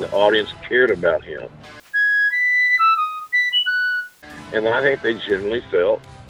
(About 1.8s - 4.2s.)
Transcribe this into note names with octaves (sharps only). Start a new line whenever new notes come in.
G#6
B6
E6
D#6
B6
F#7
F#6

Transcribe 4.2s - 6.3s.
And I think they generally felt